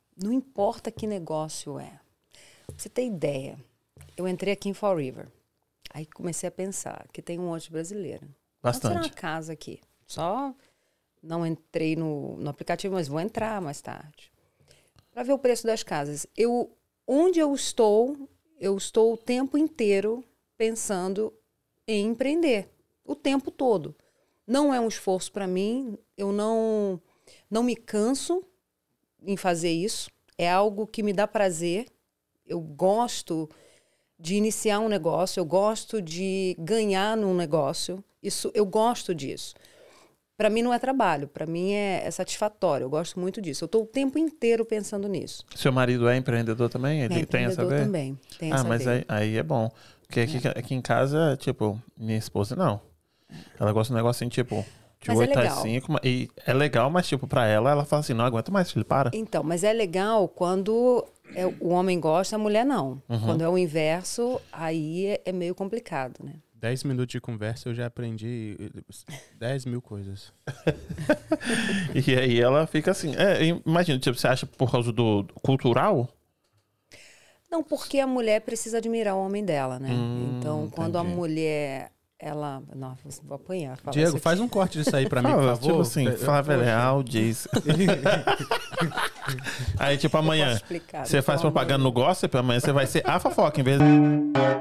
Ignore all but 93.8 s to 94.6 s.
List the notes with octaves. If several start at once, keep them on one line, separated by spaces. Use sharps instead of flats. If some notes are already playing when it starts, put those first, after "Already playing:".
Already playing: D3
C3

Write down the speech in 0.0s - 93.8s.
Não importa que negócio é. Pra você ter ideia, eu entrei aqui em Fall River. Aí comecei a pensar que tem um monte de brasileiro. Tirar Bastante. uma casa aqui. Só não entrei no, no aplicativo, mas vou entrar mais tarde. Para ver o preço das casas. Eu, onde eu estou, eu estou o tempo inteiro pensando em empreender. O tempo todo. Não é um esforço para mim. Eu não, não me canso em fazer isso. É algo que me dá prazer. Eu gosto de iniciar um negócio, eu gosto de ganhar num negócio. Isso, eu gosto disso. Para mim não é trabalho, para mim é, é satisfatório. Eu gosto muito disso. Eu estou o tempo inteiro pensando nisso. Seu marido é empreendedor também? Ele É tem essa empreendedor também. Tem ah, essa mas aí, aí é bom. Porque aqui, aqui em casa, tipo, minha esposa não. Ela gosta de um negocinho tipo de Mas é 8 às legal. 5. E é legal, mas tipo, pra ela, ela fala assim: não aguento mais, filho, para. Então, mas é legal quando é- o homem gosta, a mulher não. Uhum. Quando é o inverso, aí é, é meio complicado, né? 10 minutos de conversa eu já aprendi eh, 10 mil coisas. E aí ela fica assim. É, imagina, tipo, você acha por causa do do cultural? Não, porque a mulher precisa admirar o homem dela, né? Hum, então, quando a mulher, ela... Nossa, vou apanhar. Diego, faz um corte disso aí pra mim, por favor. tipo assim, Flávia. Leal diz. aí, tipo, amanhã, você faz pelo amor propaganda no gossip, amanhã você vai ser a fofoca em vez